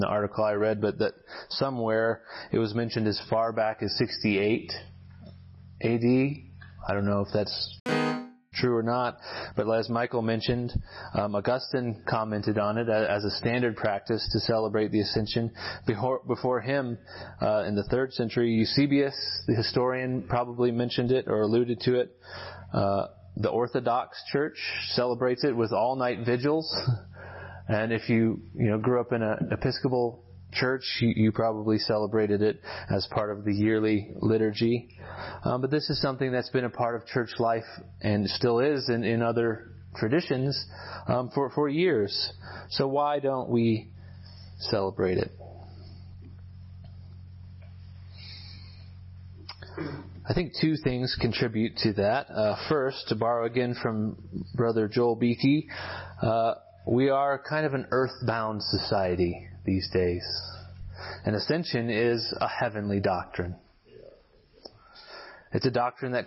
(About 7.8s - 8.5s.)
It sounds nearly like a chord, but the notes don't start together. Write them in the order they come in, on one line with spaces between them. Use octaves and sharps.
B3 D#3 G#3